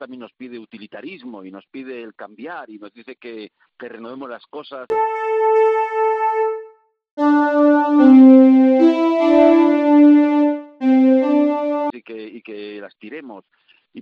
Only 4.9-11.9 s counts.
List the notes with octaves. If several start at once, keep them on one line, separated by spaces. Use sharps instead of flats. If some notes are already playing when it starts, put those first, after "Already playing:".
Already playing: A4
A4
A4
D4
C4
E4
D4
C4
D4